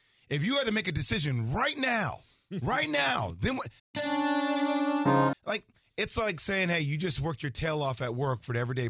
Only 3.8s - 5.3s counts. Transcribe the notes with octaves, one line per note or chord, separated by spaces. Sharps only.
C#4 D4 D5
C#3 F3 D#4 F4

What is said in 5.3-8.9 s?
Like it's like saying, "Hey, you just worked your tail off at work for the everyday